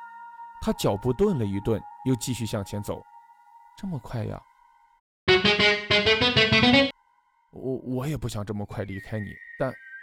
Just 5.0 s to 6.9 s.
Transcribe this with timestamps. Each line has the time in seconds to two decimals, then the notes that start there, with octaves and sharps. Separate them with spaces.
5.29 F#3
5.45 G#3
5.60 G#3
5.91 G#3
6.07 A3
6.22 B3
6.37 A3
6.52 A3
6.63 B3
6.74 C#4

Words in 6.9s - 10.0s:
我我也不想这么快离开你，但